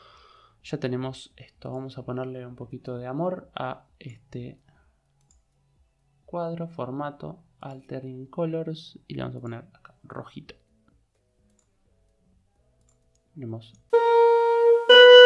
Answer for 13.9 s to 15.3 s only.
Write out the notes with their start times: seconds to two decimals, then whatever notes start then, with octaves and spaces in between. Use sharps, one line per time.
13.94 A#4
14.90 B4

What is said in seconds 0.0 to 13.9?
Ya tenemos esto. Vamos a ponerle un poquito de amor a este cuadro, formato, altering colors y le vamos a poner acá rojito. Tenemos